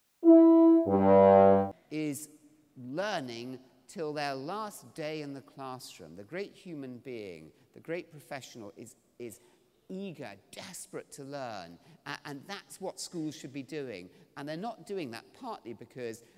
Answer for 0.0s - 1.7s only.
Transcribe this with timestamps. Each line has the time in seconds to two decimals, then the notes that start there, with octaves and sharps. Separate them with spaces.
0.24 E4
0.88 G2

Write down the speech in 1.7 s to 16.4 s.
is learning till their last day in the classroom. The great human being, the great professional is, is eager, desperate to learn. and that's what schools should be doing. And they're not doing that partly because